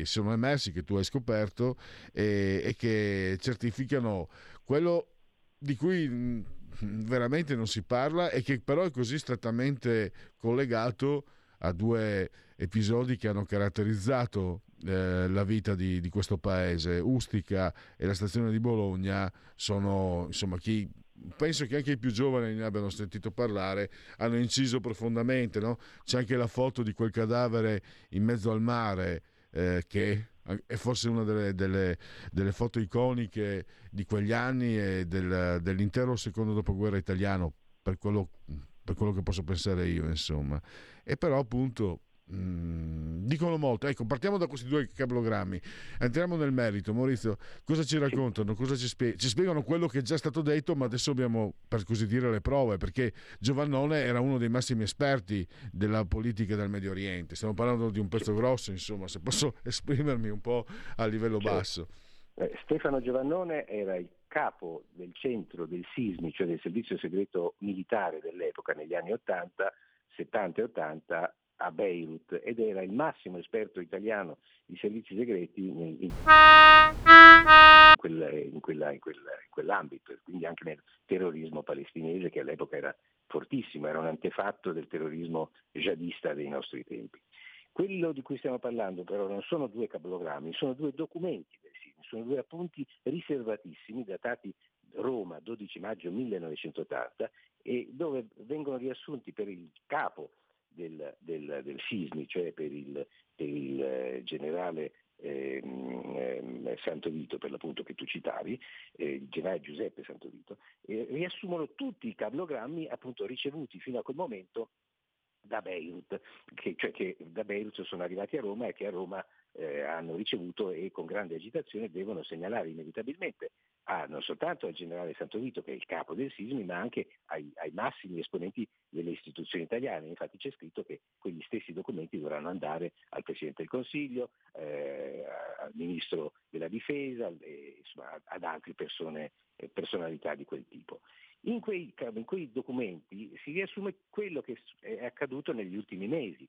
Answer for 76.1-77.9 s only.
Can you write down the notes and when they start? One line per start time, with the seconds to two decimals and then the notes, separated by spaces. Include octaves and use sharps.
76.28 D#4
77.08 E4
77.48 D#4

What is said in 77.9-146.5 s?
quel, in, quella, in, quel, in quell'ambito, quindi anche nel terrorismo palestinese che all'epoca era fortissimo, era un antefatto del terrorismo jihadista dei nostri tempi. Quello di cui stiamo parlando però non sono due cablogrammi, sono due documenti del SIN, sono due appunti riservatissimi datati Roma 12 maggio 1980 e dove vengono riassunti per il capo del, del, del SISMI, cioè per il, per il eh, generale eh, eh, Santo Vito, per l'appunto che tu citavi, eh, il generale Giuseppe Santo Vito, riassumono tutti i cablogrammi appunto ricevuti fino a quel momento da Beirut, che, cioè che da Beirut sono arrivati a Roma e che a Roma eh, hanno ricevuto e con grande agitazione devono segnalare inevitabilmente a, non soltanto al generale Santovito che è il capo del sismi, ma anche ai, ai, massimi esponenti delle istituzioni italiane. Infatti c'è scritto che quegli stessi documenti dovranno andare al Presidente del Consiglio, eh, al Ministro della Difesa, eh, insomma, ad altre persone, eh, personalità di quel tipo. In quei, in quei, documenti si riassume quello che è accaduto negli ultimi mesi.